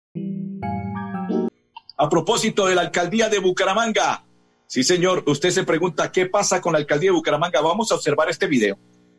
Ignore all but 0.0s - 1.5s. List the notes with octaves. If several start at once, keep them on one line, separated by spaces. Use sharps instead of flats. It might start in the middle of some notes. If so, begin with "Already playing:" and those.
E3 G3
F#2 A2 G3 F5 G#5 C#7
A#5 D6 G6 G#6
F#3 G5 E6
A3 A#3 D#4 F#4 G4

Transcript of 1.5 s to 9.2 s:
A propósito de la alcaldía de Bucaramanga. Sí, señor, usted se pregunta qué pasa con la alcaldía de Bucaramanga. Vamos a observar este video,